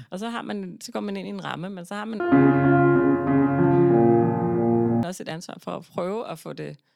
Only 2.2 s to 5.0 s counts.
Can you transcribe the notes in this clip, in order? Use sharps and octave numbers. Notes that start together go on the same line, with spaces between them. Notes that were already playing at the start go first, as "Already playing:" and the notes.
Already playing: F4
C#3
F4
C#3
C#3
F3
A#2
F3
A#2
A#2